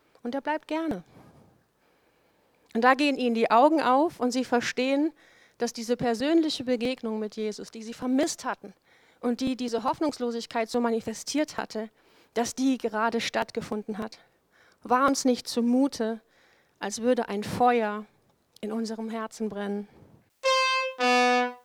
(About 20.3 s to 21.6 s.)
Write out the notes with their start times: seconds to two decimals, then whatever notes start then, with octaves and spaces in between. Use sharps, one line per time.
20.45 C5
20.99 B3